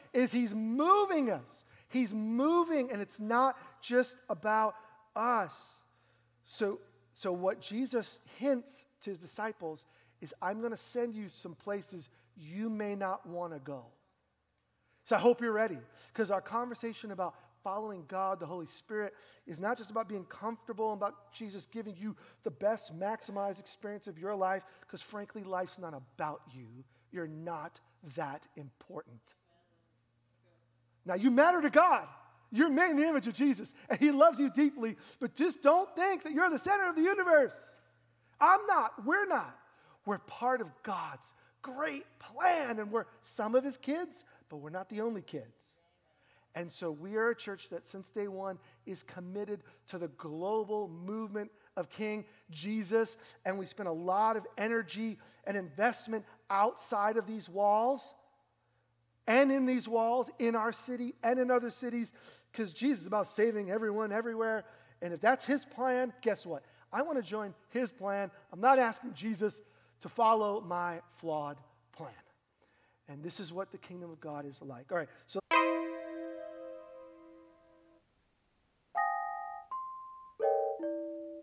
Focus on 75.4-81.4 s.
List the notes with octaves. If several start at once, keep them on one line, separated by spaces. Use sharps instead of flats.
E4 C5 D#5
F5 G5 G#5 D#6 A#6
C6
A4 A#4 C#5 D#5 G5
E4 D5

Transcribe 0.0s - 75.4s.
is he's moving us. He's moving, and it's not just about us. So, so what Jesus hints to his disciples is I'm going to send you some places you may not want to go. So I hope you're ready because our conversation about following God, the Holy Spirit, is not just about being comfortable and about Jesus giving you the best maximized experience of your life because frankly, life's not about you. You're not that important. Now, you matter to God. You're made in the image of Jesus, and He loves you deeply, but just don't think that you're the center of the universe. I'm not. We're not. We're part of God's great plan, and we're some of his kids, but we're not the only kids. And so we are a church that since day one is committed to the global movement of King Jesus. And we spend a lot of energy and investment outside of these walls and in these walls, in our city and in other cities, because Jesus is about saving everyone everywhere. And if that's his plan, guess what? I want to join his plan. I'm not asking Jesus to follow my flawed plan. And this is what the kingdom of God is like. All right, so